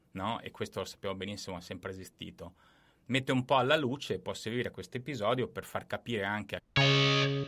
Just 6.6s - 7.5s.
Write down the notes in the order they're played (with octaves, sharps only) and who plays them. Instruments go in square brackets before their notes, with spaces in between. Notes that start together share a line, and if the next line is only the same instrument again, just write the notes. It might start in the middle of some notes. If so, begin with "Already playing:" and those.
[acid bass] C#3 [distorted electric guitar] C#5 D#5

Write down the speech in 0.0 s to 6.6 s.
no? E questo lo sappiamo benissimo, ha sempre esistito mette un po' alla luce e può servire questo episodio per far capire anche a